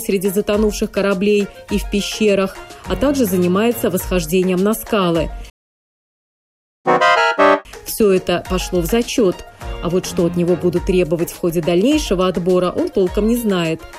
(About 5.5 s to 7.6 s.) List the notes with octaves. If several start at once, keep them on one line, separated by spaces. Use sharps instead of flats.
D#3 F#3 B3 C4 F#4
C5 D#5 F5 B5 C6
A#4 E5 G#5 F6 F#6
G3 D4 G4 C#5 D#5 E5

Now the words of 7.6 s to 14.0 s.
Все это пошло в зачет– А вот что от него будут требовать в ходе дальнейшего отбора, он толком не знает.